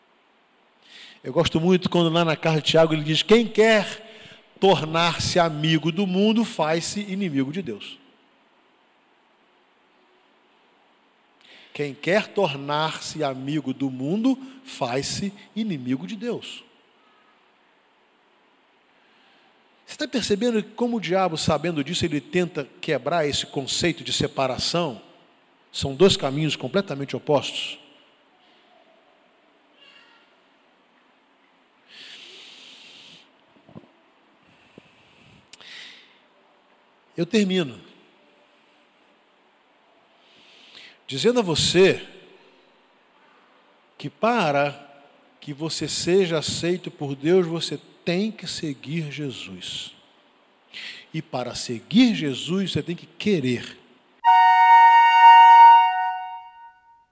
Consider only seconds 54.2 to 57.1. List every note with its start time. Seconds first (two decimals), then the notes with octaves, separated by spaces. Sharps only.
54.25 F#5 A#5